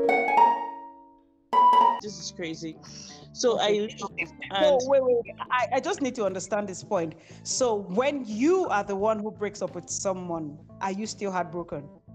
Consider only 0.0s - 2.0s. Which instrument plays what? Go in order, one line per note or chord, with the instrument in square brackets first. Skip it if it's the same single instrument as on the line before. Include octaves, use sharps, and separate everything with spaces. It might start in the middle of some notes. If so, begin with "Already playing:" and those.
Already playing: [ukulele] C#4 E4 A#4
F#5
G#5
A#5
B5
B5
A#5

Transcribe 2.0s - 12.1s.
This is crazy. So. I so wait, wait. I, I just need to understand this point. So when you are the one who breaks up with someone, are you still heartbroken?